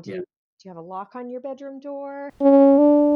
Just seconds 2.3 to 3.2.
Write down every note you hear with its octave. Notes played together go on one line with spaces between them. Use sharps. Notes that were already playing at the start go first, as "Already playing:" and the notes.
C#4
D4